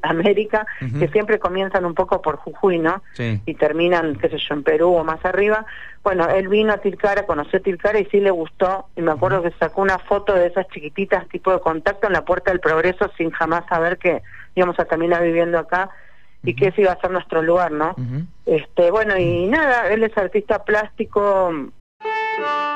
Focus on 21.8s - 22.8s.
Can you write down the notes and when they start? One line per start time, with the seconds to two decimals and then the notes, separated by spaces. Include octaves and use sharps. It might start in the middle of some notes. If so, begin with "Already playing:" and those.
22.03 A4
22.41 D4